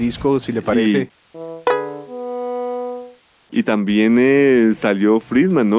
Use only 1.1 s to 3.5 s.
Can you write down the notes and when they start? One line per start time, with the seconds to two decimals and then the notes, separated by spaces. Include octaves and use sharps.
1.34 E3
1.67 D3 G#4 B4
2.09 B3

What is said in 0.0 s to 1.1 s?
disco, si le parece.